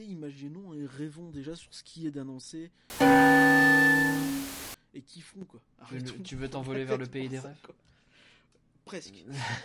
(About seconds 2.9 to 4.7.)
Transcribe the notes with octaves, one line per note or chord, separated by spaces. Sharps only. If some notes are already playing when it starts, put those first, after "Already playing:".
D#3 B3 C#4 A#4 A5